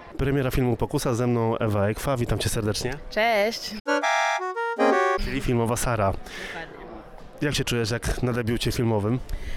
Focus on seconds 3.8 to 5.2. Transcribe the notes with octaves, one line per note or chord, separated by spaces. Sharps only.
D4 B4 C#5 F6
E5 F5 G5 G#5 A#5 D6
F#4
A#4
A#3 C4 C#4 G#4 D#5 G5
F#4 G4 C#5